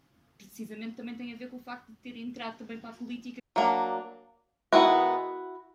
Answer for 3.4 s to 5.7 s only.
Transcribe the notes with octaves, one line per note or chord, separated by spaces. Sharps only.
F#3 A#3 D4
D#3 G#3 B3 E4 F#4